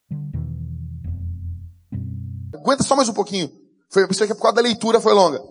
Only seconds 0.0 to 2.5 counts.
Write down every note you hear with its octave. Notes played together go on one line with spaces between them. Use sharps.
D3 G3
E2 B2 D#3 E3
E1 F2
F#2 B2 G3 C4